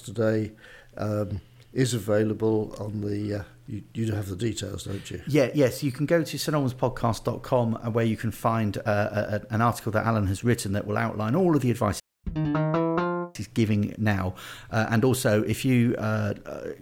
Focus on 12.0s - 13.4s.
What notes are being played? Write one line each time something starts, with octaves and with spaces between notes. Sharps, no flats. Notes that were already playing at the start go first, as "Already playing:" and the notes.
E3
D#3
D3
D#3
E3
F3